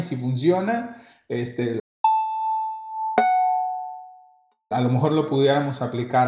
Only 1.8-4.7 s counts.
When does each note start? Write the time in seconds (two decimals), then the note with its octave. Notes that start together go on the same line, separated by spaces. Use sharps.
2.04 A5
3.18 F#5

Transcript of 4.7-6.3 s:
a lo mejor lo pudiéramos aplicar